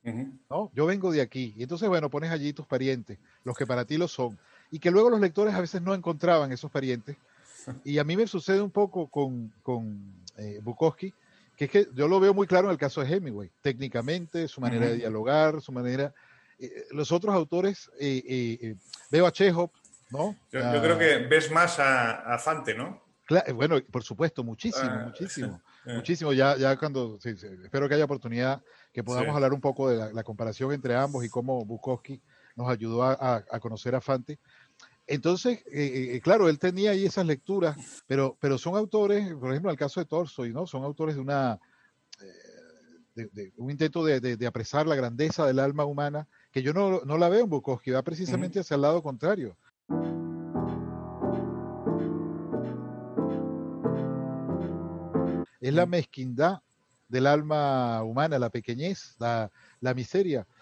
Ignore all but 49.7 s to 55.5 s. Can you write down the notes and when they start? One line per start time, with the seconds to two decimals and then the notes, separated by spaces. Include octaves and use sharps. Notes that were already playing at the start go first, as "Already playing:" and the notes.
49.89 G2 E3 B3 D4
50.54 E2 B2 G3
51.20 E2 B2 G3 D4 F4
51.86 G2 E3 A3 D4 F4
52.52 B2 A3 D4
53.17 G2 E3 A3 C4 E4
53.83 C3 E3 A3 C4 E4
54.48 F2 E3 G3
55.14 F2 E3 A3 C4 F4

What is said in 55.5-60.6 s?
Es la mezquindad del alma humana, la pequeñez, la, la miseria.